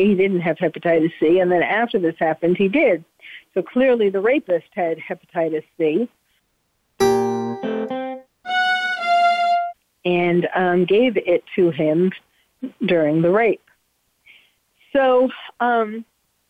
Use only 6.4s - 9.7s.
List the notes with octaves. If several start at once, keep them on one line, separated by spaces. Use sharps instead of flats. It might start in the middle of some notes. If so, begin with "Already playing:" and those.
A#2 G4
A3 C4
C4
F#5
F5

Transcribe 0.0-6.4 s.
He didn't have hepatitis C, and then after this happened, he did. So clearly, the rapist had hepatitis C,